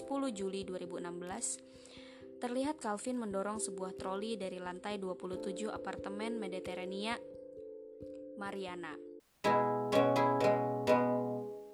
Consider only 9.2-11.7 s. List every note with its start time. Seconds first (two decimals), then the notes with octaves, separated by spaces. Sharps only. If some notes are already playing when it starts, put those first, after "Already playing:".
9.44 B2 G#3 E4 G#4
9.92 B2 G#3 C#4
10.16 E4 G#4
10.40 B2 G#3
10.87 B2 G#3 B3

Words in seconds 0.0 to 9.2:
10 Juli 2016, terlihat Calvin mendorong sebuah troli dari lantai 27 apartemen Mediterania Mariana